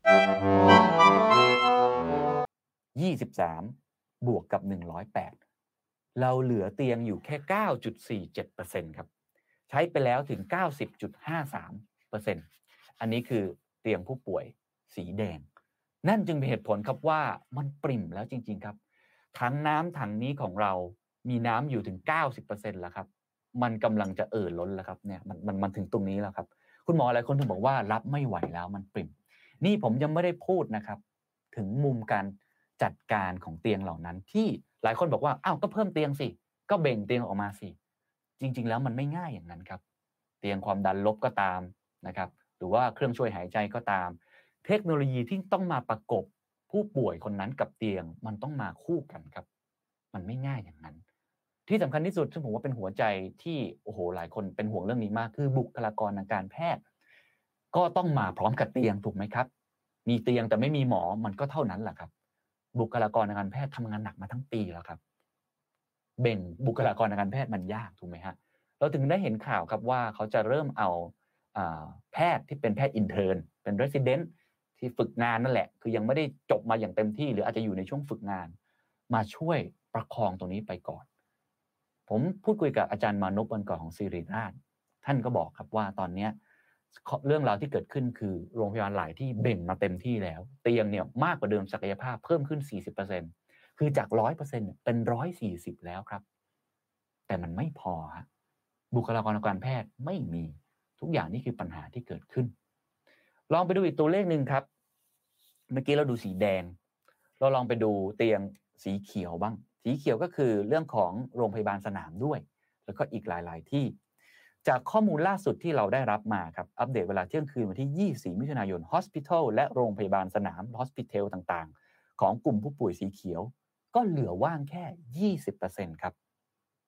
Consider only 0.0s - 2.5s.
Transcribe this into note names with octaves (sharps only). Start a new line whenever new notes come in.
G2 E5 G5
G2
G2
F#3
A3 G5 B5
E3
G2 B5 D6
A3
B2 C6 E6
B3
B3
B2
E2
D3
B3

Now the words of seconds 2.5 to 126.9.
23 บวกกับ 108 เราเหลือเตียงอยู่แค่ 9.47เปอร์เซ็นต์ครับ ใช้ไปแล้วถึง 90.53เปอร์เซ็นต์ อันนี้คือเตียงผู้ป่วยสีแดงนั่นจึงเป็นเหตุผลครับว่ามันปริ่มแล้วจริง ๆครับถังน้ำถังนี้ของเรามีน้ำอยู่ถึง 90%แล้วครับ มันกำลังจะเอ่อล้นแล้วครับเนี่ยมันมันมันถึงตรงนี้แล้วครับคุณหมอหลายคนถึงบอกว่ารับไม่ไหวแล้วมันปริ่มนี่ผมยังไม่ได้พูดนะครับถึงมุมการจัดการของเตียงเหล่านั้น ที่หลายคนบอกว่าอ้าวก็เพิ่มเตียงสิก็เบ่งเตียงออกมาสิจริง ๆ แล้วมันไม่ง่ายอย่างนั้นครับเตียงความดันลบก็ตามนะครับ หรือว่าเครื่องช่วยหายใจก็ตามเทคโนโลยีที่ต้องมาประกบผู้ป่วยคนนั้นกับเตียงมันต้องมาคู่กันครับมันไม่ง่ายอย่างนั้นที่สำคัญที่สุดซึ่ผมว่าเป็นหัวใจที่โอ้โหหลายคนเป็นห่วงเรื่องนี้มากคือบุคลากรทางการแพทย์ก็ต้องมาพร้อมกับเตียงถูกไหมครับมีเตียงแต่ไม่มีหมอมันก็เท่านั้นแหละครับบุคลากรทางการแพทย์ทำงานหนักมาทั้งปีแล้วครับเบ่งบุคลากรทางการแพทย์มันยากถูกไหมฮะเราถึงได้เห็นข่าวครับว่าเขาจะเริ่มเอา แพทย์ที่เป็นแพทย์ intern เป็น resident ที่ฝึกงานนั่นแหละ คือยังไม่ได้จบมาอย่างเต็มที่ หรืออาจจะอยู่ในช่วงฝึกงานมาช่วยประคองตรงนี้ไปก่อนผมพูดคุยกับอาจารย์มานุวันก่อนของสิริราชท่านก็บอกครับว่าตอนนี้เรื่องราวที่เกิดขึ้นคือโรงพยาบาลหลายที่เบ่งมาเต็มที่แล้ว เตียงเนี่ยมากกว่าเดิมศักยภาพเพิ่มขึ้น40% คือจาก100%เปอร์เซ็น 140แล้วครับ แต่มันไม่พอบุคลากรทางการแพทย์ไม่มีทุกอย่างนี่คือปัญหาที่เกิดขึ้นลองไปดูอีกตัวเลขหนึ่งครับเมื่อกี้เราดูสีแดงเราลองไปดูเตียงสีเขียวบ้าง สีเขียวก็คือเรื่องของโรงพยาบาลสนามด้วยแล้วก็อีกหลาย ๆ ที่ จากข้อมูลล่าสุดที่เราได้รับมาครับ อัปเดตเวลาเที่ยงคืนวันที่ 24 มิถุนายน Hospital และโรงพยาบาลสนาม Hospital ต่าง ๆ ของกลุ่มผู้ป่วยสีเขียว ก็เหลือว่างแค่ 20%ครับ